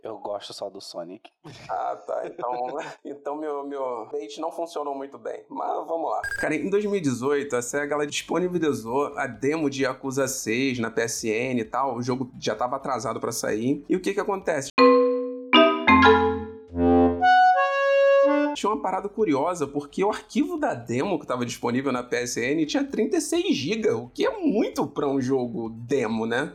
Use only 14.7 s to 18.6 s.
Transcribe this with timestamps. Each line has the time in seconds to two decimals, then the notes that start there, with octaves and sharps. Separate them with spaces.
14.78 C4 B4
15.53 B3 D#4 G4 E5
15.87 F2 A3 C4
16.02 A4 G#5 B5 F6 G#6
16.70 F2
17.22 F#5
17.56 C#5
18.25 D4